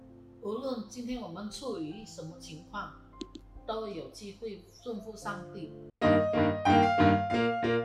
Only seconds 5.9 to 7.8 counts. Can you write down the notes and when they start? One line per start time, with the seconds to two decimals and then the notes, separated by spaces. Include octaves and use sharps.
6.01 G2 D#3 A#3 D#5
6.33 G2 D#3 A#3
6.65 G2 D#3 A#3 G5
6.83 F5
6.98 G2 D#3 A#3
7.30 A#2 A#3 F5
7.62 A#2 A#3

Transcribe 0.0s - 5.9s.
无论今天我们处于什么情况，都有机会顺服上帝，